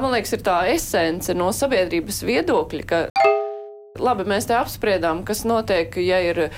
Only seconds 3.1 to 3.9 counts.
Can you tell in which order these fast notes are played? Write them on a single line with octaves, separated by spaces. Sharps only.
G5 E5 G#4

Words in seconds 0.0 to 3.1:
man liekas, ir tā esence no sabiedrības viedokļa, ka